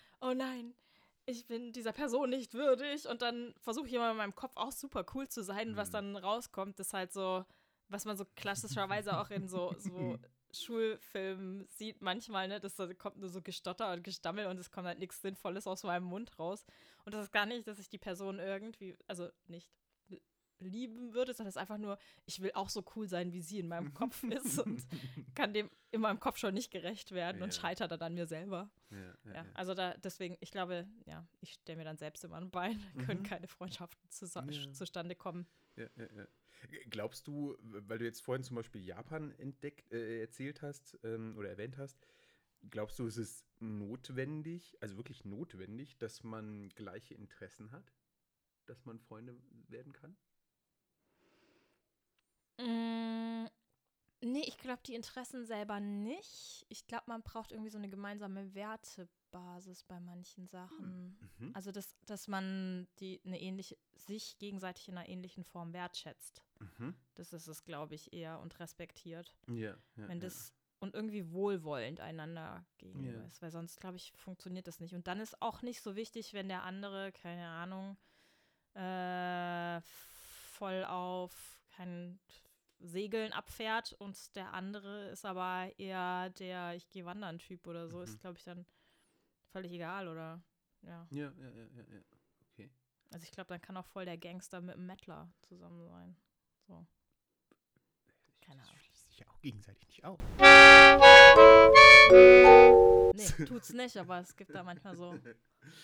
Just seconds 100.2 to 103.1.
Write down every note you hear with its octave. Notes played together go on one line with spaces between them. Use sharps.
C#4 G4
B4 C#5 G#5
E4 A4 C#5 C6
D5 C#6
B3 F#4 C#5
A#4 G5 A5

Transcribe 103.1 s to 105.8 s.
Nee, tut's nicht, aber es gibt da manchmal so